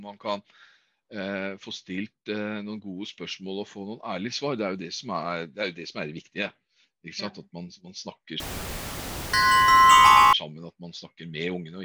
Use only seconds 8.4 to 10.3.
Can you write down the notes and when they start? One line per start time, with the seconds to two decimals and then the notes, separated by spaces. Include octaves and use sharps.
9.33 C6 F#6 G#6 A#6 B6
9.51 F#7
9.68 C6 E6 B6
9.89 B5 D6 D#6 C#7 F7 G7
10.04 G#5 A5 B5 C#6 D6
10.17 G#5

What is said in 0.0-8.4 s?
man kan eh, få stilt eh, noen gode spørsmål og få noen ærlige svar, det er jo det som er det, er det, som er det viktige. Ikke sant? At man, man, snakker